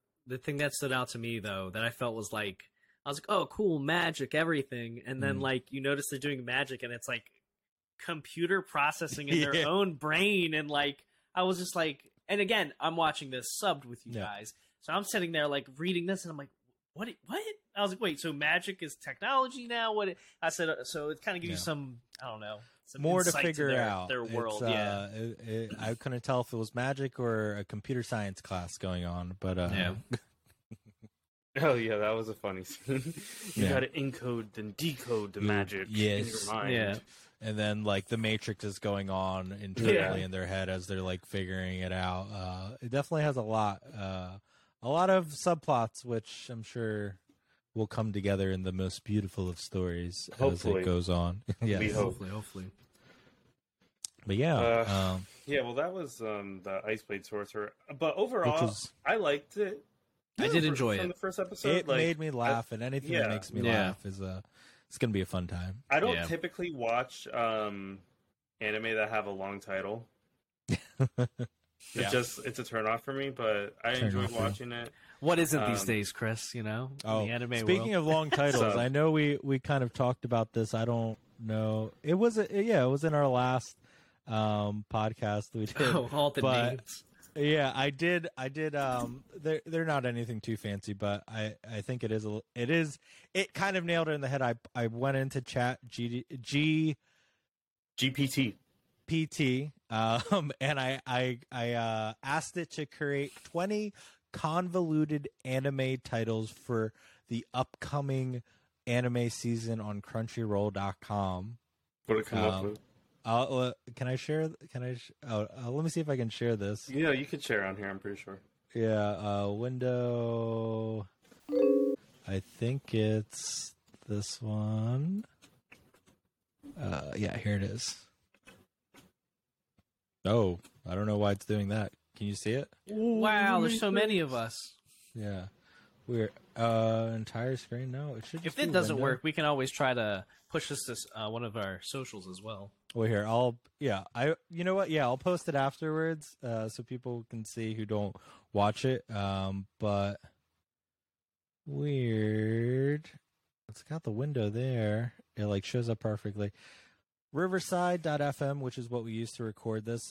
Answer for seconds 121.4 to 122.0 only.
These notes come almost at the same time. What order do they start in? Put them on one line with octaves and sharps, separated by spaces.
D4 B4 C5 G#4 C#4